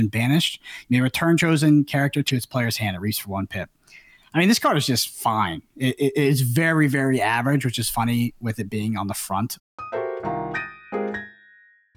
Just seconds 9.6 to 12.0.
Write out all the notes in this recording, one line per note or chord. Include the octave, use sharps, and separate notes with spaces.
D#6
F#4 G4 A4 A#4 C5 E5
C2 D#3 F4 A#5
D#6 G6 A6 A#6 D7 D#7
G#3 C4 F4 G4 G#4 A#4
G#6 A#6